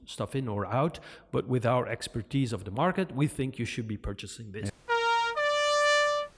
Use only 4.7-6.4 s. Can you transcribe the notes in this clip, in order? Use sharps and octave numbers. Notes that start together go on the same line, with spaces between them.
A#4
D5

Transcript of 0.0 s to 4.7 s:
stuff in or out. But with our expertise of the market, we think you should be purchasing this.